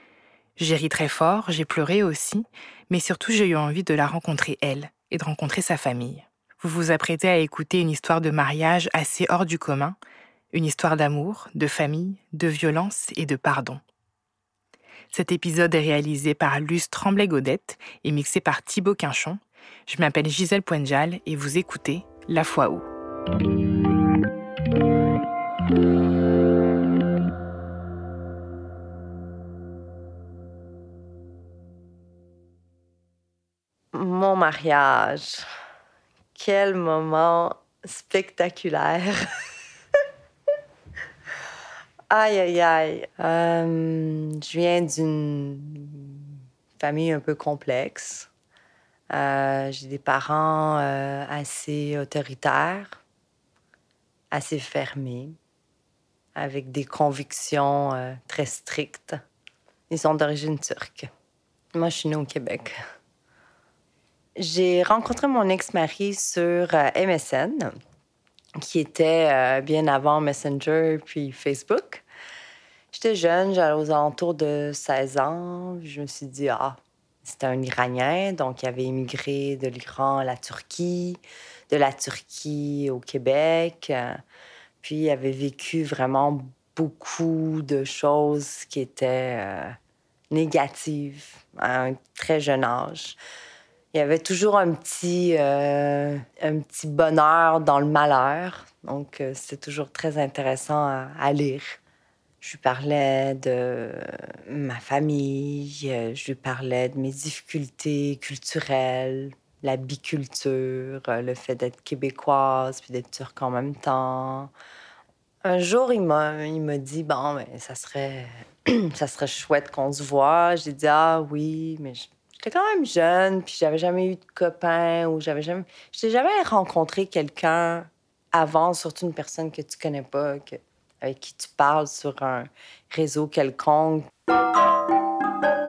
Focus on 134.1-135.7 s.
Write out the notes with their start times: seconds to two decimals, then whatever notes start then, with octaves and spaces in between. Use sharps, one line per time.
134.28 E4 B4 F#5 A#5 D6
134.54 D5 E5 F5 C6 D#6 E6
134.89 E4 G5
135.21 D4 D#6
135.42 D4 C#5 D5 A5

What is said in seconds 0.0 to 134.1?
J'ai ri très fort, j'ai pleuré aussi, mais surtout j'ai eu envie de la rencontrer elle et de rencontrer sa famille. Vous vous apprêtez à écouter une histoire de mariage assez hors du commun, une histoire d'amour, de famille, de violence et de pardon. Cet épisode est réalisé par Luce Tremblay-Godette et mixé par Thibaut Quinchon. Je m'appelle Gisèle Poenjal et vous écoutez La Foi. Mon mariage. Quel moment spectaculaire. aïe, aïe, aïe. Euh, je viens d'une famille un peu complexe. Euh, J'ai des parents euh, assez autoritaires, assez fermés, avec des convictions euh, très strictes. Ils sont d'origine turque. Moi, je suis née au Québec. J'ai rencontré mon ex-mari sur MSN, qui était bien avant Messenger puis Facebook. J'étais jeune, j'allais aux alentours de 16 ans. Je me suis dit, ah, c'était un Iranien, donc il avait immigré de l'Iran à la Turquie, de la Turquie au Québec. Euh, Puis il avait vécu vraiment beaucoup de choses qui étaient euh, négatives à un très jeune âge. Il y avait toujours un petit, euh, un petit bonheur dans le malheur. Donc, c'était toujours très intéressant à lire. Je lui parlais de ma famille, euh, je lui parlais de mes difficultés culturelles, la biculture, euh, le fait d'être québécoise puis d'être turque en même temps. Un jour, il m'a, il m'a dit Bon, ben, ça serait, ça serait chouette qu'on se voit. J'ai dit Ah oui, mais j'étais quand même jeune, puis j'avais jamais eu de copain ou j'avais jamais. J'ai jamais rencontré quelqu'un avant, surtout une personne que tu connais pas, que, avec qui tu parles sur un réseau quelconque.